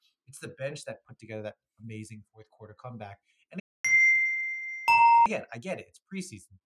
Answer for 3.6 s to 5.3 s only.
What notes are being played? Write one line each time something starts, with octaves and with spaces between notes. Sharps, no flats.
C7
A#5